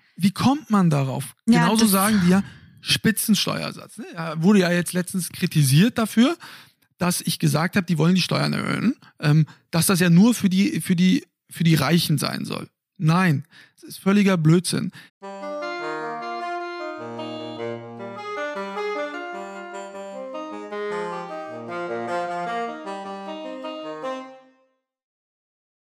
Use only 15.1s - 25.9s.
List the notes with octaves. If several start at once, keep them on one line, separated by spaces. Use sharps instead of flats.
G3
D4
F4
D#3
A#3
F4
F4
F4
D#4
A#2
D#4
A#2
A#2
A#2
G3
G#4
D4
G3
G#4
D4
F4
G3
F4
G3
G3
C4
D#4
G#3
G#3
F3
G4
D#4
A#2
F3
A#2
F3
F3
A#3
D#4
G3
G3
D#4
C4
D#4
D#3
C4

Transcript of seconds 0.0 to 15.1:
Wie kommt man darauf? Ja, Genauso sagen die ja Spitzensteuersatz. Ne? Ja, wurde ja jetzt letztens kritisiert dafür, dass ich gesagt habe, die wollen die Steuern erhöhen, ähm, dass das ja nur für die für die für die Reichen sein soll. Nein, es ist völliger Blödsinn.